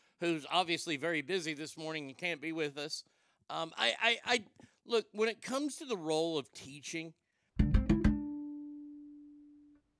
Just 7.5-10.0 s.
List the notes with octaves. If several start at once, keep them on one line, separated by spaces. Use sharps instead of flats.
D3
C4
E4
D4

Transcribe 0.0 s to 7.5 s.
who's obviously very busy this morning and can't be with us. Um, I, I, I look when it comes to the role of teaching,